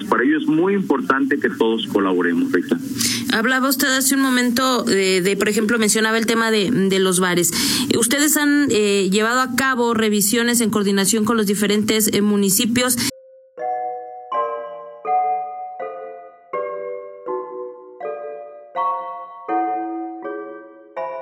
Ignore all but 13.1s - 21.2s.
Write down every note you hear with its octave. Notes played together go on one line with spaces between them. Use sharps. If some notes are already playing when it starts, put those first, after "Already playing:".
Already playing: C5
B4 D#5 F#5
A#4 D5 F5 G#5 C6
A4 D5 F#5
A4 C5 F5
G4 B4 D5
D#4 F#4 B4
A4 D5 F5
C5 F5 A#5 C#6
E4 A4 C#5 F#5
F4 G#4 C#5
C5 E5 G#5 B5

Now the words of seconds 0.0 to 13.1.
Para ello es muy importante que todos colaboremos, Rita. Hablaba usted hace un momento de, por ejemplo, mencionaba el tema de, de los bares. Ustedes han eh, llevado a cabo revisiones en coordinación con los diferentes eh, municipios.